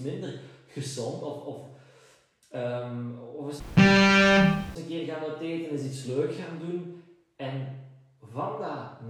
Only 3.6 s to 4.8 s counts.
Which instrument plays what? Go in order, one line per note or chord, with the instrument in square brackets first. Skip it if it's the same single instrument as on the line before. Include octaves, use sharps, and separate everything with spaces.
[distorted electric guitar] G3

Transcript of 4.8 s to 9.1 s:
een keer gaan eten, is iets leuk gaan doen. En van dat